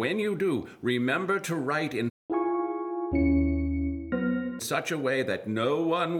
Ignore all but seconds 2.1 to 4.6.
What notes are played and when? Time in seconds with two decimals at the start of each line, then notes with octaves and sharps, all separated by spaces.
2.30 E4 F4 G#4 F5 G#5 C#6
3.12 D#2 C#4 E4 C#7
4.12 F#3 B3 C5 F6 A#6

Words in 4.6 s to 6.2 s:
such a way that no one